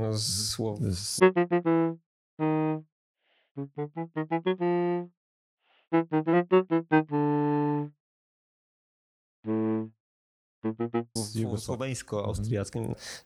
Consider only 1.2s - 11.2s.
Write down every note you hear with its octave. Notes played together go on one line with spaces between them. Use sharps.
F#3
F3
F3
E3
D#3
C#3
D3
E3
D#3
E3
F#3
F3
E3
D#3
E3
F3
F#3
E3
D#3
D3
A2
A2
A#2
A#2